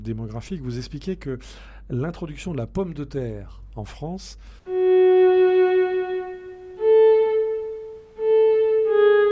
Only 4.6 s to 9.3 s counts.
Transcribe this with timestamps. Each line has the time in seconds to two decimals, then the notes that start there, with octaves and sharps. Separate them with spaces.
4.71 F#4
6.80 A4
8.19 A4
8.89 G#4